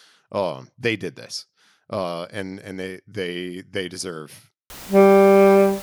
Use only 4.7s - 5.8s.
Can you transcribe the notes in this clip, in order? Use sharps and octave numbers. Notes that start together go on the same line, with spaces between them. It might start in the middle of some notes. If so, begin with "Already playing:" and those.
G3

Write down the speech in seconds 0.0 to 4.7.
Um, they did this, uh, and and they they they deserve